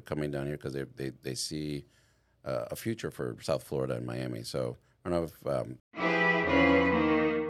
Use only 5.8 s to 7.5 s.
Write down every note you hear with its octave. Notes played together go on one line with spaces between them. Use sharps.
F3 E4 G4 G#4 B4
E2 D3 E3 F3 C#4 B4
D#3 A#3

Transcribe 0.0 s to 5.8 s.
coming down here because they, they, they see uh, a future for South Florida and Miami. So I don't know if um,